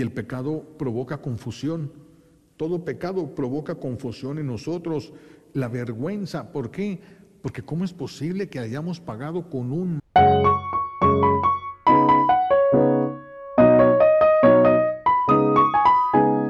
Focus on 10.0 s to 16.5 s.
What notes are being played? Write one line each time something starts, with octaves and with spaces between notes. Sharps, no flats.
F#2 C#3 G#3 F#5
C#6
C#6
F#2 C#3 G#3 C#6
B5
C#6
C#3 B3 D#4 B5
B5
F#5
C#5
C#3 B3 D#4
B2 F#3 D#4 D#5
C#5
D#5
D#5
B2 F#3 D#4 C#5
D#5
B5
C#3 G#3 B3 D#4 D#6
C#6
G#5
B5
C#3 G#3 B3 D#4 G#5